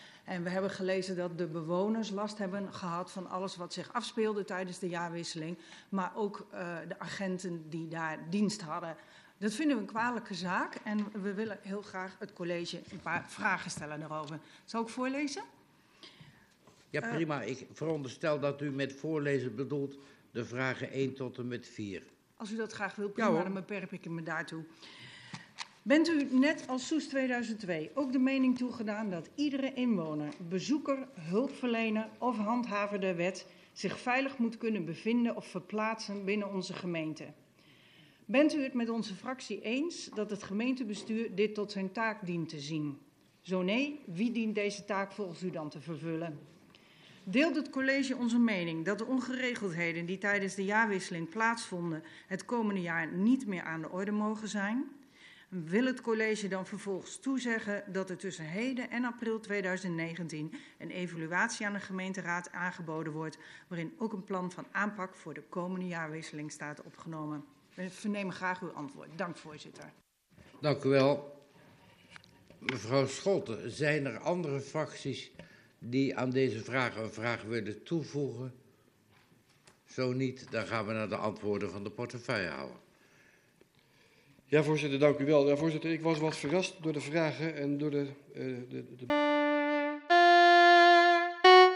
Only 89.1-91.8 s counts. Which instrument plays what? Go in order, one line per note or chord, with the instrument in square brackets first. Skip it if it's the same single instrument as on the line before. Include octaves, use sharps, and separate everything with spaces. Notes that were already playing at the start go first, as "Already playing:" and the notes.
Already playing: [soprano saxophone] D4
F4
F#4